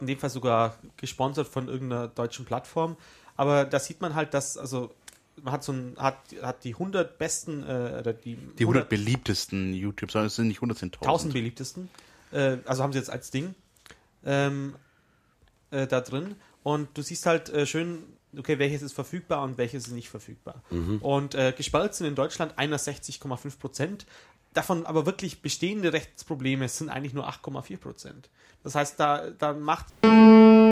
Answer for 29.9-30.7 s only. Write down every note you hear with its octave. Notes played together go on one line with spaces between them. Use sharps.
A3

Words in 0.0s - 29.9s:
in dem Fall sogar gesponsert von irgendeiner deutschen Plattform. Aber da sieht man halt, dass also hat so ein, hat, hat die 100 besten äh, oder die, Die 100 beliebtesten YouTube, sondern es sind nicht 100, sind 1000 1000. beliebtesten. Äh, also haben sie jetzt als Ding ähm, äh, da drin. Und du siehst halt äh, schön, okay, welches ist verfügbar und welches ist nicht verfügbar. Und äh, gesperrt sind in Deutschland 61,5 Prozent. Davon aber wirklich bestehende Rechtsprobleme sind eigentlich nur 8,4 Prozent. Das heißt, da, da macht